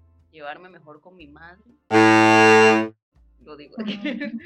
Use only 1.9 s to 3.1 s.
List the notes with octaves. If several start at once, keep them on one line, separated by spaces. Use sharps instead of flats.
A2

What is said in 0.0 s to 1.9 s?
llevarme mejor con mi madre,